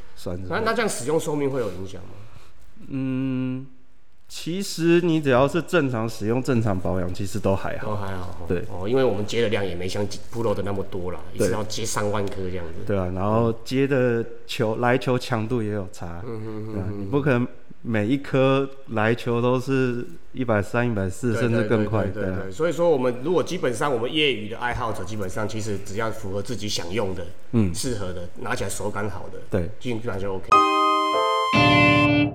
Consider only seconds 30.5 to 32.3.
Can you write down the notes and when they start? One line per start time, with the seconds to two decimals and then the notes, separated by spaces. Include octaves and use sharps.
30.52 D#4 G4 D#5 C6 D#6
31.13 A4 C5 E5
31.54 D1 B1 D4 F5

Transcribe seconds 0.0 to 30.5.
算是那那这样使用寿命会有影响吗？嗯，其实你只要是正常使用、正常保养，其实都还好。都还好，哦对哦，因为我们接的量也没像 Pro 的那么多啦，一对直要接上万颗这样子。对啊，然后接的球来球强度也有差，嗯嗯嗯，你不可能 每一颗来球都是一百三、一百四，甚至更快，对对所以说我们如果基本上我们业余的爱好者，基本上其实只要符合自己想用的、嗯，适合的，拿起来手感好的，对，基本上就 OK。